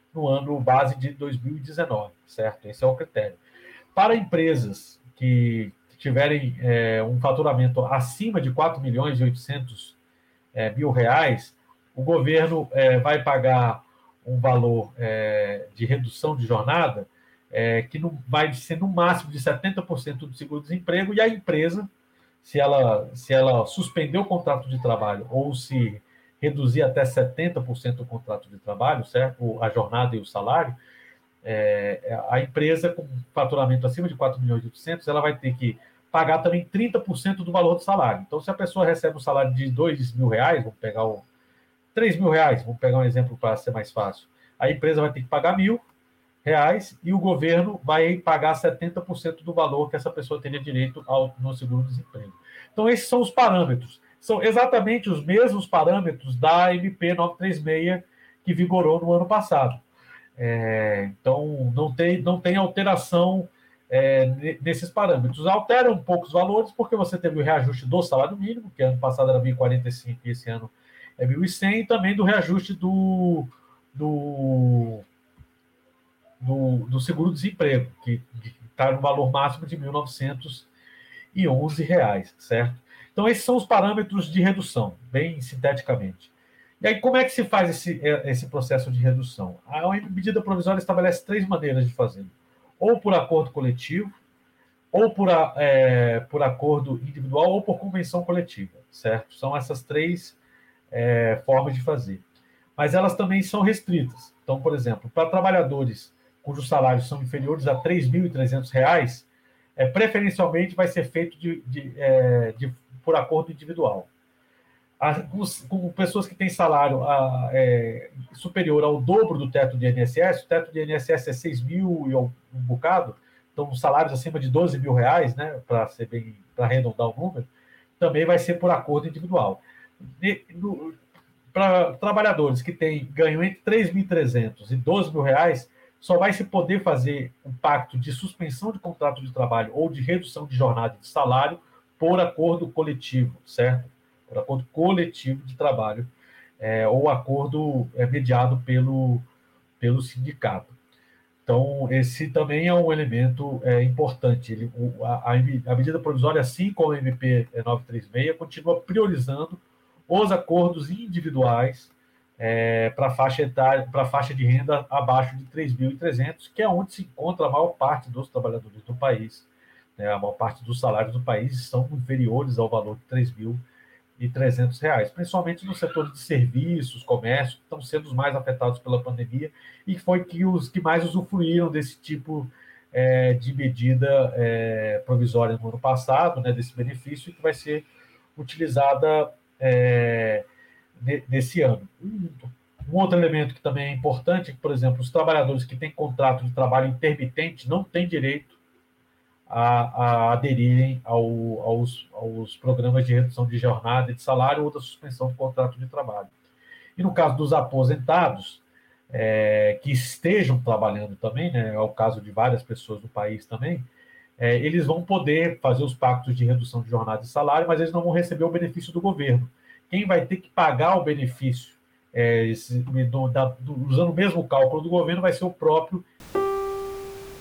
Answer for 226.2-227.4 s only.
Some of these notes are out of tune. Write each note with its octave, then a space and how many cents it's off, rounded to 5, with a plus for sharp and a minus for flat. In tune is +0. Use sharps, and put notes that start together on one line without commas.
G4 +0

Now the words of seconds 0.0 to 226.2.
no ano base de 2019, certo? Esse é o critério. Para empresas que tiverem é, um faturamento acima de 4 milhões e 800 é, mil reais, o governo é, vai pagar um valor é, de redução de jornada é, que não, vai ser no máximo de 70% do seguro-desemprego e a empresa, se ela, se ela suspender o contrato de trabalho ou se reduzir até 70% do contrato de trabalho, certo? A jornada e o salário, é, a empresa com faturamento acima de 4 milhões e 800, ela vai ter que pagar também 30% do valor do salário. Então, se a pessoa recebe um salário de 2 mil reais, vamos pegar o 3 mil reais, vamos pegar um exemplo para ser mais fácil. A empresa vai ter que pagar mil reais e o governo vai pagar 70% do valor que essa pessoa teria direito ao, no seguro-desemprego. Então, esses são os parâmetros. São exatamente os mesmos parâmetros da MP 936 que vigorou no ano passado. É, então, não tem, não tem alteração é, nesses parâmetros. Altera um pouco os valores, porque você teve o reajuste do salário mínimo, que ano passado era 1.045 e esse ano é 1.100, e também do reajuste do, do, do, do seguro-desemprego, que está no valor máximo de R$ 1.911, certo? Então, esses são os parâmetros de redução, bem sinteticamente. E aí, como é que se faz esse, é, esse processo de redução? A medida provisória estabelece três maneiras de fazer: ou por acordo coletivo, ou por, é, por acordo individual, ou por convenção coletiva, certo? São essas três é, formas de fazer. Mas elas também são restritas. Então, por exemplo, para trabalhadores cujos salários são inferiores a R$ 3.300, é, preferencialmente vai ser feito de, de, é, de por acordo individual. com, com, pessoas que têm salário a, é, superior ao dobro do teto de INSS, o teto de INSS é 6 mil e um bocado, então salários acima de 12 mil reais, né, para ser bem, para arredondar o número, também vai ser por acordo individual para trabalhadores que têm ganham entre 3.300 e 12 mil reais, só vai se poder fazer um pacto de suspensão de contrato de trabalho ou de redução de jornada de salário por acordo coletivo, certo? Por acordo coletivo de trabalho, é, ou acordo é, mediado pelo, pelo sindicato. Então, esse também é um elemento é, importante. Ele, o, a, a, medida provisória, assim como a MP 936, continua priorizando os acordos individuais é, para faixa, faixa de renda abaixo de 3.300, que é onde se encontra a maior parte dos trabalhadores do país. Né, a maior parte dos salários do país são inferiores ao valor de 3.300 reais, principalmente no setor de serviços, comércio, que estão sendo os mais afetados pela pandemia, e foi que os que mais usufruíram desse tipo é, de medida é, provisória no ano passado, né, desse benefício, que vai ser utilizada desse ano. Um, outro elemento que também é importante é que, por exemplo, os trabalhadores que têm contrato de trabalho intermitente não têm direito a, a aderirem ao, aos, aos programas de redução de jornada e de salário ou da suspensão do contrato de trabalho. E no caso dos aposentados, é, que estejam trabalhando também, né, é o caso de várias pessoas do país também, é, eles vão poder fazer os pactos de redução de jornada e salário, mas eles não vão receber o benefício do governo quem vai ter que pagar o benefício, é, esse, do, da, do, usando o mesmo cálculo do governo, vai ser o próprio